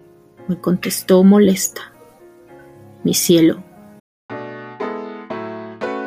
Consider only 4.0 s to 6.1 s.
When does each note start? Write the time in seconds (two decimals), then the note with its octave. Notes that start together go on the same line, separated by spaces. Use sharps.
4.30 B2 A3 D4
4.80 G#3 B3 E4 A4
5.30 A2 F#3 A3 E4
5.81 A3 C#4 F#4 B4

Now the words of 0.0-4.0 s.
me contestó molesta. Mi cielo,